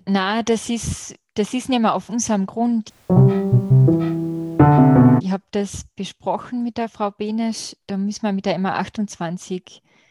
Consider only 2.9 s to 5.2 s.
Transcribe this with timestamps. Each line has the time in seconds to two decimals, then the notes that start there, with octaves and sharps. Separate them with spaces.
3.10 F#3
3.16 C3 G3
3.52 B2
3.70 C3
3.87 E3
4.59 D3
4.78 C3
4.95 B2